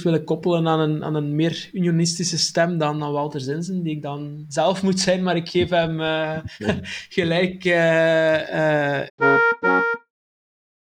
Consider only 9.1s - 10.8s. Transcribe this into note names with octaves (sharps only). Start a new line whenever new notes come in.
C#3 A#4
F#3 C#4 A#4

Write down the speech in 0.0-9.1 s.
willen koppelen aan een, aan een meer unionistische stem dan, dan Walter Zinsen, die ik dan zelf moet zijn, maar ik geef hem uh, gelijk uh,